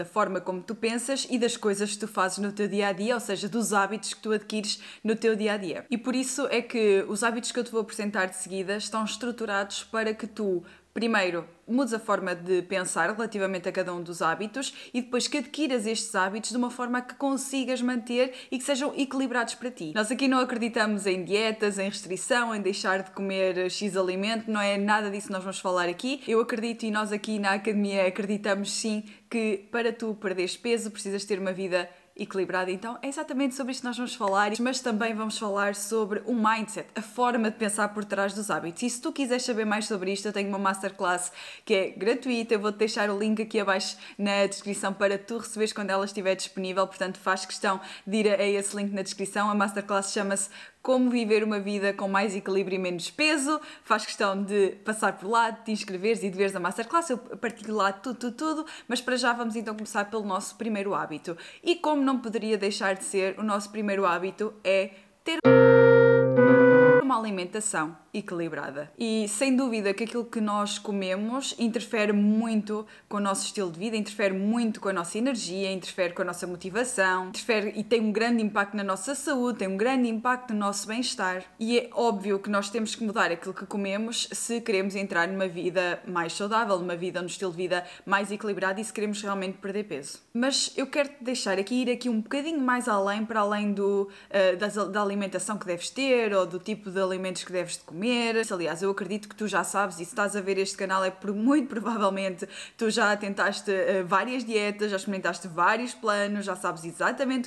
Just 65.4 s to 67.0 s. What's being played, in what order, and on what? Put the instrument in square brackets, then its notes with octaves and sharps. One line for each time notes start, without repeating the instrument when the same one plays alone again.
[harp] C3 [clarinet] A#4
[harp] B2 [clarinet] B4
[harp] C3
C3
D#3
D3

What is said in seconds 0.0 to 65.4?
forma como tu pensas e das coisas que tu fazes no teu dia a dia, ou seja, dos hábitos que tu adquires no teu dia a dia. E por isso é que os hábitos que eu te vou apresentar de seguida estão estruturados para que tu primeiro, mudes a forma de pensar relativamente a cada um dos hábitos e depois que adquiras estes hábitos de uma forma que consigas manter e que sejam equilibrados para ti. Nós aqui não acreditamos em dietas, em restrição, em deixar de comer X alimento, não é nada disso que nós vamos falar aqui. Eu acredito e nós aqui na academia acreditamos sim que para tu perderes peso precisas ter uma vida equilibrada. Então é exatamente sobre isto que nós vamos falar, mas também vamos falar sobre o mindset, a forma de pensar por trás dos hábitos. E se tu quiseres saber mais sobre isto, eu tenho uma masterclass que é gratuita, eu vou-te deixar o link aqui abaixo na descrição para tu receberes quando ela estiver disponível, portanto faz questão de ir a esse link na descrição. A masterclass chama-se como viver uma vida com mais equilíbrio e menos peso. Faz questão de passar por lá, de te inscreveres e de veres a Masterclass. Eu partilho lá tudo, tudo, tudo. Mas para já vamos então começar pelo nosso primeiro hábito. E como não poderia deixar de ser, o nosso primeiro hábito é ter